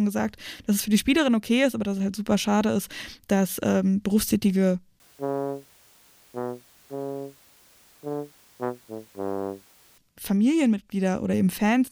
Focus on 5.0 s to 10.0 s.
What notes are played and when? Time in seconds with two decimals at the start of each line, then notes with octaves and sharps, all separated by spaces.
5.21 C#3
6.35 B2
6.91 C#3
8.04 D3
8.61 B2
8.89 A2
9.17 G2